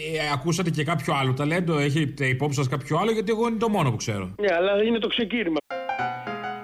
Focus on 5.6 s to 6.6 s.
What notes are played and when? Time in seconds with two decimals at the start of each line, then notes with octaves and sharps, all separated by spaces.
5.70 C4 F5
5.89 G5
5.99 B2 F#5
6.27 G#3 F5
6.44 F#5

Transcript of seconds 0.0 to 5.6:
ε, ακούσατε και κάποιο άλλο ταλέντο, έχετε υπόψη σας κάποιο άλλο, γιατί εγώ είναι το μόνο που ξέρω. Ναι, αλλά είναι το ξεκίνημα.